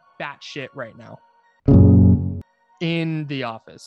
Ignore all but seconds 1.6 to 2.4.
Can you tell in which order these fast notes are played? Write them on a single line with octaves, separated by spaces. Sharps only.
C#3 A#2 F#2